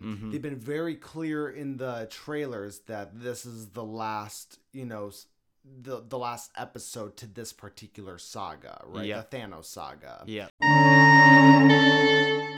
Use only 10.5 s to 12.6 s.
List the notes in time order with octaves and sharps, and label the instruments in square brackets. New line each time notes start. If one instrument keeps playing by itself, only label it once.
[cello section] D3 C#4 [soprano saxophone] A#5
[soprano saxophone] A4